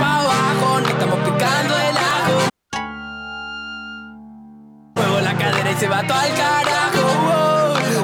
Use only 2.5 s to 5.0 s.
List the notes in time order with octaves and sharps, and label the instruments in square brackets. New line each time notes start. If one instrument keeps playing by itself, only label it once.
[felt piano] D2 G5 G#5 [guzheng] C#5 B5 [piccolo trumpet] F6